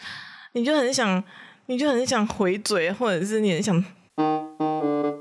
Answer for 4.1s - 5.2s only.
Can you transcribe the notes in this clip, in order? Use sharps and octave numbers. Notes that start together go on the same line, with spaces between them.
D#3
D#3
D3
D3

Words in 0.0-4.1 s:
你就很想，你就很想回嘴，或者是你很想